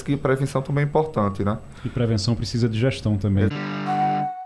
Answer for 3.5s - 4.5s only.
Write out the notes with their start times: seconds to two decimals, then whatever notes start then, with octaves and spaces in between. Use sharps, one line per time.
3.51 D3 G3
3.86 F#5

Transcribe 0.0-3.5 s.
que prevenção também é importante, né? E prevenção precisa de gestão também, né?